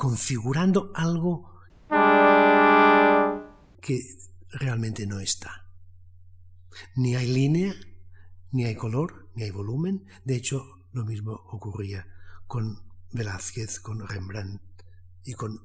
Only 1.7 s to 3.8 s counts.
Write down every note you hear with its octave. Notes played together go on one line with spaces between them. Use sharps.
G3 G#3 D4